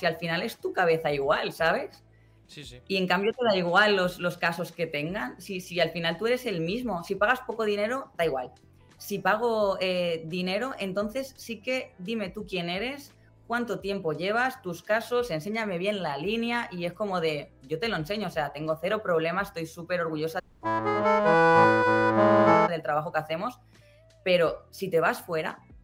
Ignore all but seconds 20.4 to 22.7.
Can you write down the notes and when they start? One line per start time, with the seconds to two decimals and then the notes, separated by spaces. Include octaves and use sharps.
20.64 A2 E4
20.85 G#4
20.94 G#3
21.04 A4
21.25 E3 B4
21.55 A2
21.85 A2
22.16 G#3
22.46 E3 A4